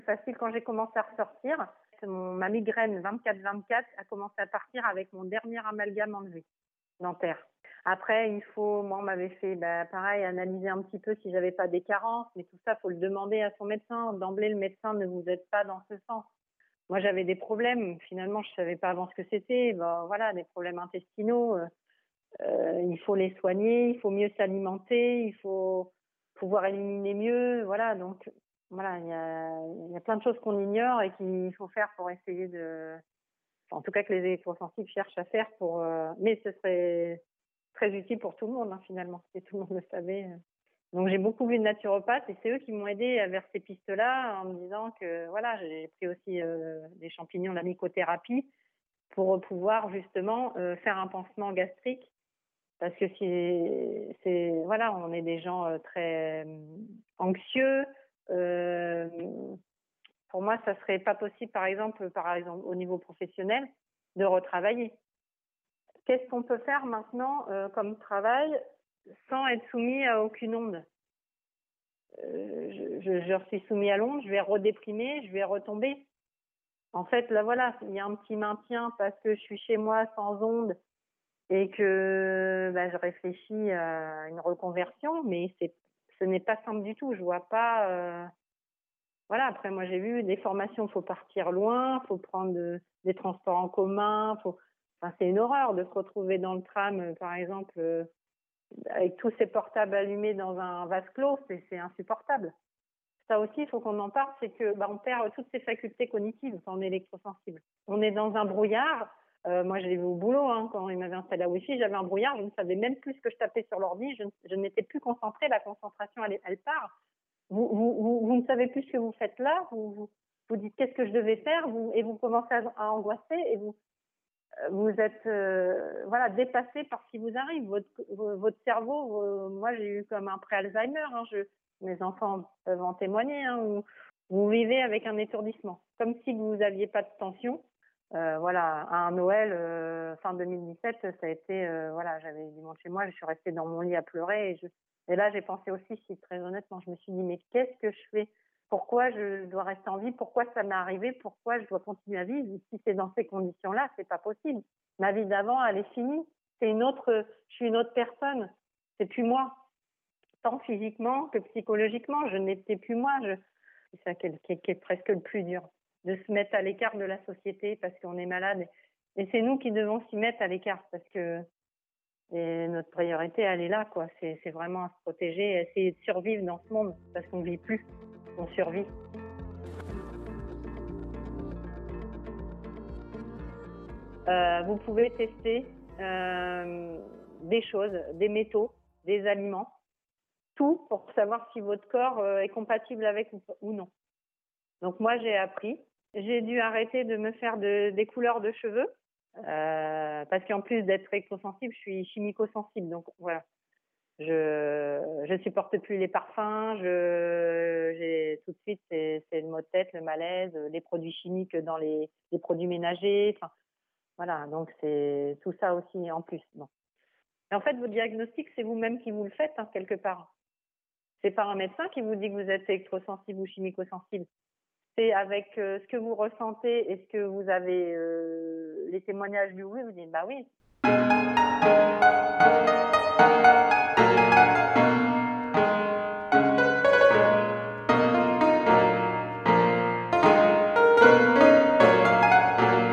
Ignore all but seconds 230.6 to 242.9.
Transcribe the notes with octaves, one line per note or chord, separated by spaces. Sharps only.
B2 G#3 G#5
G#5
A#5
D#3 G#3 G#5
F#5
D#3 F#5
A#3
D#5
D#5
D#3 A#3 F#5
F#5
G#5
A#2 F#3 A#3 A#5
G#5
G#5
F#5
F5
B2 A#3
D#3 G#3
C#3 G#3 F#5
B4
C#5
B4
C#5
A#2 G#3
B2 A#3 D#5
F4
D#4
A#2 F#3 A#3
A#2 F3 A#3
F4
D#3 G#3 D#4
A#4
A#4
B2 A#3 B4
C#4
D#4
A#2 F#3 A#3 C#5
F5
G#5
F#5
A#2 F#3 A#3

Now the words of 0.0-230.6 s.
facile quand j'ai commencé à ressortir. Mon, ma migraine 24-24 a commencé à partir avec mon dernier amalgame enlevé dentaire. Après, il faut, moi, on m'avait fait, bah, pareil, analyser un petit peu si j'avais pas des carences, mais tout ça, faut le demander à son médecin. D'emblée, le médecin ne vous aide pas dans ce sens. Moi, j'avais des problèmes. Finalement, je savais pas avant ce que c'était. Bon, voilà, des problèmes intestinaux. Euh, euh, il faut les soigner, il faut mieux s'alimenter, il faut pouvoir éliminer mieux. Voilà, donc voilà, il y a, y a plein de choses qu'on ignore et qu'il faut faire pour essayer de, en tout cas que les électrosensibles cherchent à faire pour. Euh, mais ce serait très utile pour tout le monde hein, finalement, si tout le monde le savait. Donc j'ai beaucoup vu de naturopathes et c'est eux qui m'ont aidé vers ces pistes-là en me disant que voilà, j'ai pris aussi euh, des champignons, la mycothérapie pour pouvoir justement euh, faire un pansement gastrique parce que si c'est voilà, on est des gens euh, très anxieux. pour moi, ça serait pas possible, par exemple, par exemple au niveau professionnel, de retravailler. Qu'est-ce qu'on peut faire maintenant comme travail sans être soumis à aucune onde? Euh, je, je, suis soumis à l'onde, je vais redéprimer, je vais retomber. En fait, là voilà, il y a un petit maintien parce que je suis chez moi sans onde et que bah, je réfléchis à une reconversion, mais c'est ce n'est pas simple du tout. Je vois pas. Euh... Voilà. Après, moi, j'ai vu des formations. Faut partir loin, faut prendre des transports en commun. Faut. Enfin, c'est une horreur de se retrouver dans le tram, par exemple, euh, avec tous ces portables allumés dans un vase clos, c'est insupportable. Ça aussi, il faut qu'on en parle, c'est que bah, on perd toutes ses facultés cognitives quand on est électrosensible. On est dans un brouillard. Euh, moi, j'ai vu au boulot hein, quand il m'avait installé la Wi-Fi, j'avais un brouillard, je ne savais même plus ce que je tapais sur l'ordi, je, je n'étais plus concentrée, la concentration elle, elle part. Vous, vous, vous, ne savez plus ce que vous faites là, vous, vous, vous dites qu'est-ce que je devais faire, vous, et vous commencez à, à angoisser et vous, vous êtes euh, voilà dépassé par ce qui vous arrive. Votre, votre cerveau, moi j'ai eu comme un pré-Alzheimer. Hein, je, mes enfants peuvent en témoigner. Hein, où vous vivez avec un étourdissement, comme si vous n'aviez pas de tension. Euh, voilà, à un Noël euh, fin 2017, ça a été euh, voilà, j'avais du monde chez moi, je suis restée dans mon lit à pleurer et, je, et là j'ai pensé aussi, si très honnêtement, je me suis dit mais qu'est-ce que je fais? Pourquoi je dois rester en vie, pourquoi ça m'est arrivé, pourquoi je dois continuer à vivre? Si c'est dans ces conditions-là, c'est pas possible. Ma vie d'avant, elle est finie. C'est une autre, je suis une autre personne. C'est plus moi. Tant physiquement que psychologiquement, je n'étais plus moi. Je, c'est ça qui est, qui est, presque le plus dur. De se mettre à l'écart de la société parce qu'on est malade. Et c'est nous qui devons s'y mettre à l'écart parce que notre priorité, elle est là, quoi. C'est, vraiment à se protéger, essayer de survivre dans ce monde parce qu'on vit plus on survit. Euh, vous pouvez tester euh, des choses, des métaux, des aliments, tout pour savoir si votre corps euh, est compatible avec ou, non. Donc moi j'ai appris, j'ai dû arrêter de me faire de, des couleurs de cheveux euh, parce qu'en plus d'être électrosensible, je suis chimico-sensible. Donc voilà, je je supporte plus les parfums, je j'ai tout de suite c'est le mot de tête, le malaise, les produits chimiques dans les les produits ménagers, enfin voilà, donc c'est tout ça aussi en plus. Bon. En fait, vos diagnostics, c'est vous-même qui vous le faites hein, quelque part. C'est pas un médecin qui vous dit que vous êtes électrosensible ou chimico-sensible. C'est avec euh, ce que vous ressentez et ce que vous avez euh, les témoignages du oui, vous dites bah oui,